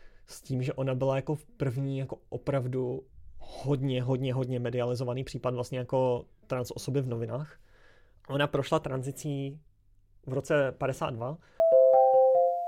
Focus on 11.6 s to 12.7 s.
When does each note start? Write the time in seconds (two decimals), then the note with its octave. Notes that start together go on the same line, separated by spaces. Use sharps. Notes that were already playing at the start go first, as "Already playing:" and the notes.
Already playing: E5
11.72 C5
11.93 G5
12.14 C5
12.35 F5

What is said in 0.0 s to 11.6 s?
s tím, že ona byla jako v první jako opravdu hodně, hodně, hodně medializovaný případ vlastně jako trans osoby v novinách. Ona prošla tranzicí v roce 52.